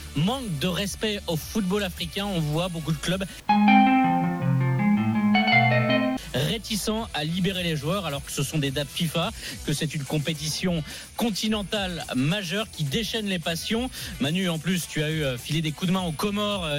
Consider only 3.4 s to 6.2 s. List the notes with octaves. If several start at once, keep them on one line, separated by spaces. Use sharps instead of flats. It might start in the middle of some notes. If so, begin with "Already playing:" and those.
G#3 G#5
C4 G5
C4
F3
F3
C3
F3
G#3
A2
G#3
A3 F#5
F#5
B2 F5
A3 D#5
C4 D#5